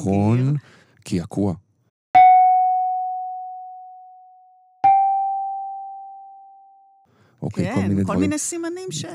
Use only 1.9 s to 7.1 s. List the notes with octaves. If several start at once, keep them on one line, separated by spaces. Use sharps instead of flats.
F#5
G5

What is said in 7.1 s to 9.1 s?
אוקיי, כל כן, מיני כל דברים. מיני סימנים ש...